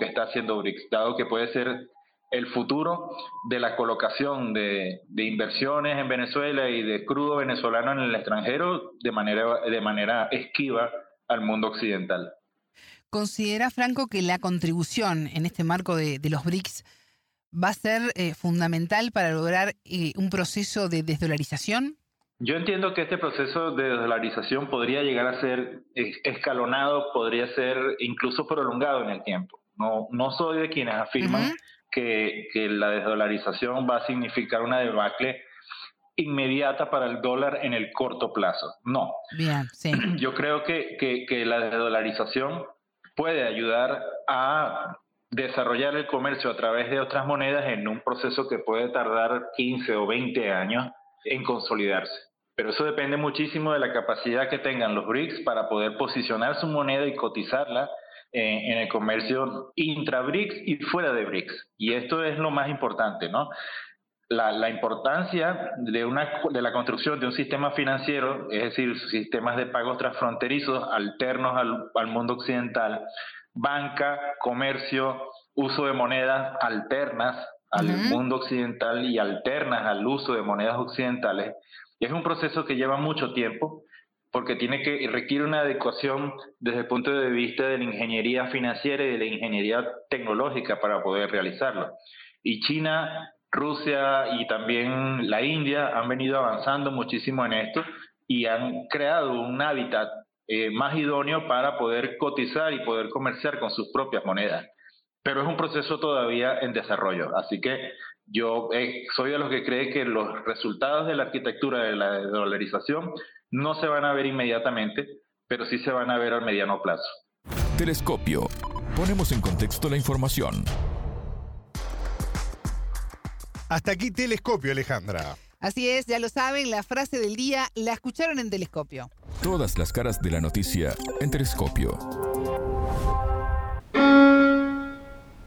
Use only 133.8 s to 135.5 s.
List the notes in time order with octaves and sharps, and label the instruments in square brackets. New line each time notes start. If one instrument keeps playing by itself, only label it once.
[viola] C#4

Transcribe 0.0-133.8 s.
que está haciendo BRICS, dado que puede ser el futuro de la colocación de, de, inversiones en Venezuela y de crudo venezolano en el extranjero de manera, de manera esquiva al mundo occidental. ¿Considera, Franco, que la contribución en este marco de, de los BRICS va a ser eh, fundamental para lograr eh, un proceso de desdolarización? Yo entiendo que este proceso de desdolarización podría llegar a ser escalonado, podría ser incluso prolongado en el tiempo. No, no soy de quienes afirman que, que, la desdolarización va a significar una debacle inmediata para el dólar en el corto plazo. No. Bien, sí. Yo creo que, que, que la desdolarización puede ayudar a desarrollar el comercio a través de otras monedas en un proceso que puede tardar 15 o 20 años en consolidarse. Pero eso depende muchísimo de la capacidad que tengan los BRICS para poder posicionar su moneda y cotizarla en, en el comercio intra-BRICS y fuera de BRICS. Y esto es lo más importante, ¿no? La, la, importancia de, una, de la construcción de un sistema financiero, es decir, sistemas de pagos transfronterizos alternos al, al mundo occidental, banca, comercio, uso de monedas alternas al mundo occidental y alternas al uso de monedas occidentales. es un proceso que lleva mucho tiempo porque tiene que requiere una adecuación desde el punto de vista de la ingeniería financiera y de la ingeniería tecnológica para poder realizarlo. Y China, Rusia y también la India han venido avanzando muchísimo en esto y han creado un hábitat eh, más idóneo para poder cotizar y poder comerciar con sus propias monedas. Pero es un proceso todavía en desarrollo, así que yo eh, soy de los que cree que los resultados de la arquitectura de la dolarización no se van a ver inmediatamente, pero sí se van a ver al mediano plazo. Telescopio. Ponemos en contexto la información. Hasta aquí Telescopio, Alejandra. Así es, ya lo saben, la frase del día la escucharon en Telescopio. Todas las caras de la noticia en Telescopio.